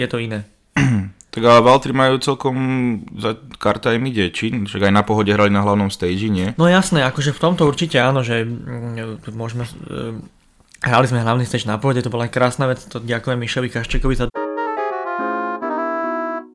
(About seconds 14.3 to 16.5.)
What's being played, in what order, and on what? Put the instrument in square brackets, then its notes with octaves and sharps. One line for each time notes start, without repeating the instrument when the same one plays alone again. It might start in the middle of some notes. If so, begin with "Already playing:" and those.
[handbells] D#4 G#4 C#5 [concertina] A#4
[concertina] A#4
A4
[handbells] G4 C5 E5 G#5 [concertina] G#4
[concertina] F#4
F4
[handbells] A3 C#4 E4 G#4 C5
[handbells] B3 D4 G4 A#4 [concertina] E4
[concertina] D#4
E4
[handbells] B3 D#4 F#4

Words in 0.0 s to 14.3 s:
je to iné. Tak ale Valtry majú celkom za karta im ide, či? Však aj na pohode hrali na hlavnom stage, nie? No jasné, akože v tomto určite áno, že mm, môžeme... e, Hrali sme hlavný stage na pôde, to bola krásna vec, to ďakujem Mišovi Kaščekovi za